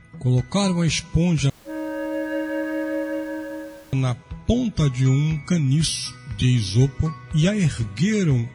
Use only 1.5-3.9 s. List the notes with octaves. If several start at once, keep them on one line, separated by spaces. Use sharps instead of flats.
D#4 C#5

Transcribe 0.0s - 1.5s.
colocaram a esponja